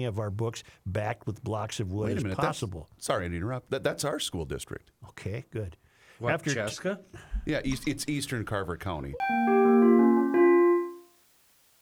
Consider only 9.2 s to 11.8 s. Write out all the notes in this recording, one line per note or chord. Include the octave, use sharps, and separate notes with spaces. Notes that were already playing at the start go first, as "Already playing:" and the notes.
Already playing: G5
A#3
G4
A#3
F4
C#4
C#4
F4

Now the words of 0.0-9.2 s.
of our books backed with blocks of wood Wait a as minute. that's- possible. Sorry to interrupt. That, that's our school district. Okay, good. What, After Chaska? Yeah, east, it's Eastern Carver County.